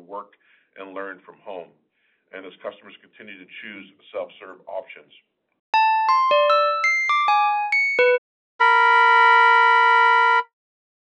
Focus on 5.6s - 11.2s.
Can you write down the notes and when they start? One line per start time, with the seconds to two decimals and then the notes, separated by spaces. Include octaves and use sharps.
5.74 A5
6.09 C6
6.31 D5
6.50 E6
6.84 C7
7.09 D6
7.28 G#5
7.72 C#7
7.99 B4
8.60 A#4 B5